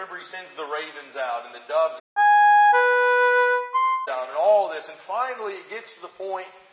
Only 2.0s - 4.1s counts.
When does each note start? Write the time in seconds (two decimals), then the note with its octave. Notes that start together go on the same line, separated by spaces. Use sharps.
2.17 G#5
2.73 B4
3.74 C6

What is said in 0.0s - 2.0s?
remember, he sends the ravens out and the doves